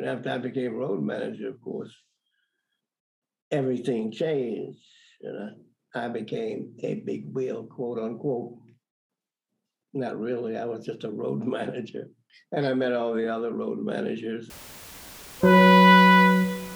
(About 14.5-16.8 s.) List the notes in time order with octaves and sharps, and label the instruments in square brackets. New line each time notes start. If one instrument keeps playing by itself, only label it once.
[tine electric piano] F#3 [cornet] B4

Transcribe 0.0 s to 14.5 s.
after I became road manager, of course, everything changed. You know, I became a big wheel, quote unquote. Not really. I was just a road manager. And I met all the other road managers,